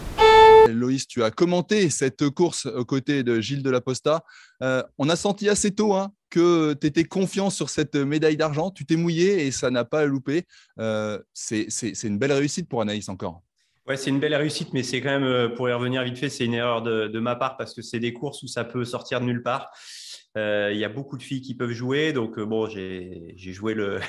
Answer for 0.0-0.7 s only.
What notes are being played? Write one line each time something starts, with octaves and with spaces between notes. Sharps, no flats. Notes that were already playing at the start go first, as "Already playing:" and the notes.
A4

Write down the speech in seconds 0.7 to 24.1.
Loïs, tu as commenté cette course aux côtés de Gilles Delaposta. Euh, on a senti assez tôt hein, que tu étais confiant sur cette médaille d'argent. Tu t'es mouillé et ça n'a pas loupé. Euh, c'est une belle réussite pour Anaïs encore. Ouais, c'est une belle réussite, mais c'est quand même, euh, pour y revenir vite fait, c'est une erreur de, ma part parce que c'est des courses où ça peut sortir de nulle part. Euh, Il y a beaucoup de filles qui peuvent jouer, donc bon, j'ai joué le,